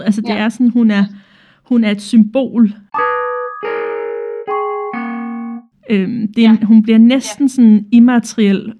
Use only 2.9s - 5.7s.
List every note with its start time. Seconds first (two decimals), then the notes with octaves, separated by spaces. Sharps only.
2.94 B4 A5 D6 D#6 G#6
3.63 G#4 A#4 C#5
4.47 G#4 G5 C6 C#6
4.93 A#3 F#5